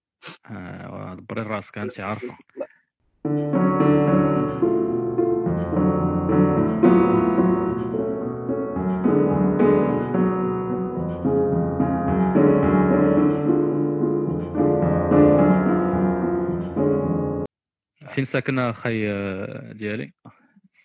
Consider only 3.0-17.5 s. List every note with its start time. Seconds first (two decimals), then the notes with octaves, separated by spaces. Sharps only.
3.25 D3
3.53 F#3 C#4
3.80 D3
4.07 F#3 C#4
4.35 B2
4.62 A3 F4
4.90 B2
5.18 A3 F4
5.46 F2
5.72 D3 F#3
6.00 F2
6.29 D3 F#3
6.56 A2
6.83 F#3 B3 F4
7.11 A2
7.38 F#3 B3 F4
7.67 B2
7.94 A3 C#4
8.21 B2
8.49 A3 C#4
8.76 F#2
9.04 D3 G#3 B3
9.31 F#2
9.59 D3 G#3 B3
9.87 B2
10.14 F#3 B3
10.42 B2
10.70 F#3 B3
10.97 F2
11.25 C#3 G#3
11.52 F2
11.80 C#3 G#3
12.08 F#2
12.35 D3 G#3 C#4
12.63 F#2
12.90 D3 G#3 C#4
13.17 D3
13.45 G#3 B3 F4
13.72 D3
14.00 G#3 B3 F4
14.27 F2
14.55 D3 F3 G#3 D4
14.82 F2
15.11 D3 F3 G#3 D4
15.38 F#2
15.65 F3 B3
15.93 F#2
16.21 F3 B3
16.48 F2
16.76 D3 G#3 C#4
17.04 F2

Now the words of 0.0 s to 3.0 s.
آه، دبري راسك انت عارفه.